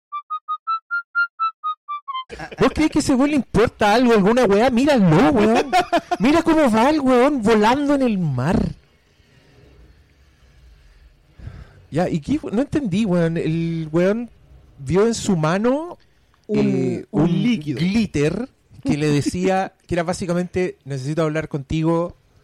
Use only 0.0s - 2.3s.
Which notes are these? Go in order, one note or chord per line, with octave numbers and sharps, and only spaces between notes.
D6
D#6
D#6
E6
F6
F6
E6
D#6
D6
C#6
C6